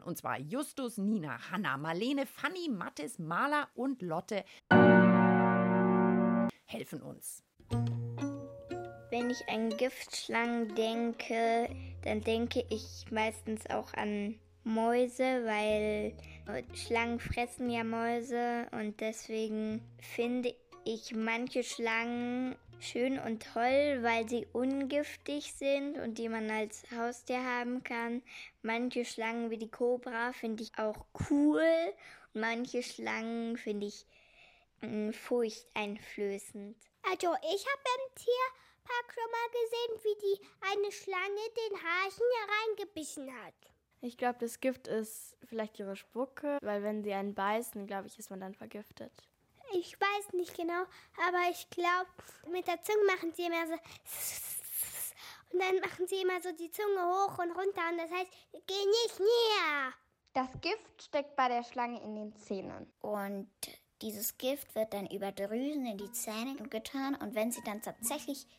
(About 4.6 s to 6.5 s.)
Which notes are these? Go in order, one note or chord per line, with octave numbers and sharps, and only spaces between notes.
A#2 F#3 A#3 D4 F#6